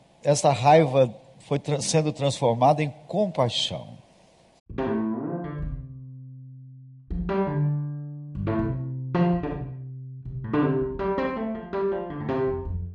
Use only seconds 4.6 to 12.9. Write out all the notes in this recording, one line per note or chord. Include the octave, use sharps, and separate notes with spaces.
A2
C3
A2
F3
D3
D3
C3
F3
G3
D3
G2
A2
C3
F3
C3
D3
C3
C3
A2
D3
C3
F3
F3
G3
C4
A3
F3
G3
F3
D3
A2
C3
F2
F2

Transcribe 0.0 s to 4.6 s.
essa raiva foi sendo transformada em compaixão